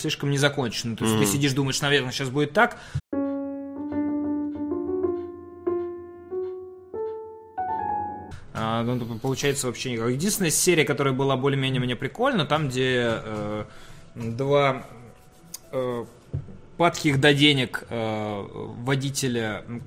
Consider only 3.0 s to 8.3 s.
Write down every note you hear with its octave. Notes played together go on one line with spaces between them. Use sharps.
C#4
D4
D4
D4
D4
D4
F4
F#4
F4
F4
F#4
A4
F#5
A5
G#5
G#5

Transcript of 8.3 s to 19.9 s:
а ну, получается вообще никак. Единственная серия, которая была более-менее мне прикольна, там, где э, два э, падких до денег э, водителя